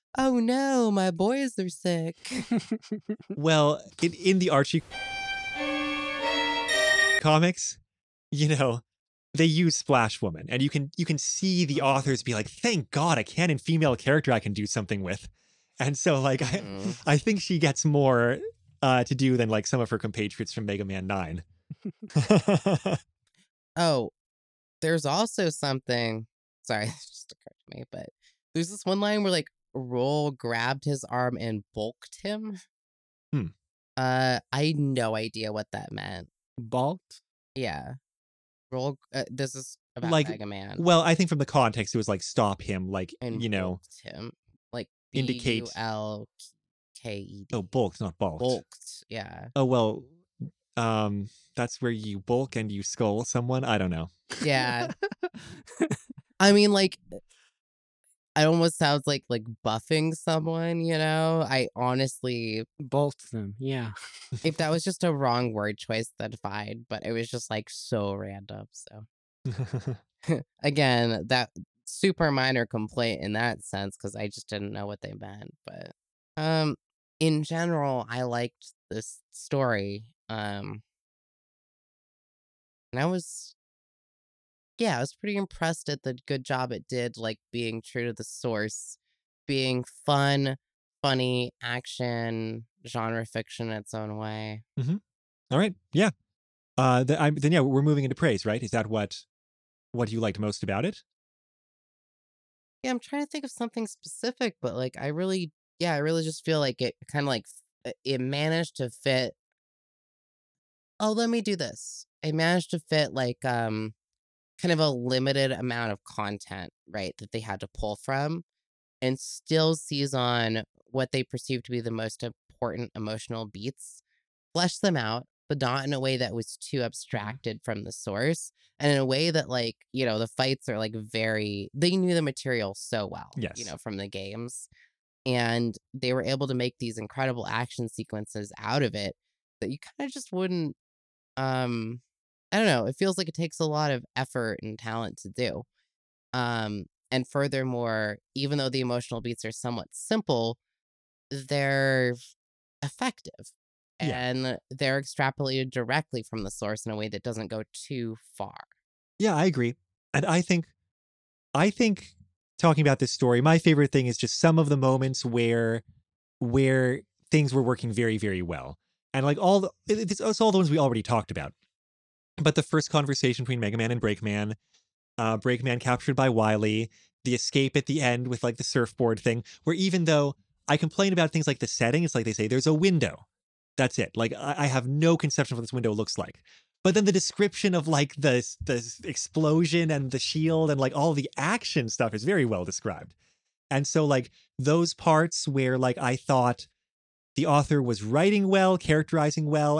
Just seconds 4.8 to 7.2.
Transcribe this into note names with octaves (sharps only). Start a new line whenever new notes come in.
G5
D4 C#5
A#4 E5
G4 D#5 A#6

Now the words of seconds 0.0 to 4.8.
"Oh no, my boys are sick." well, in, in the Archie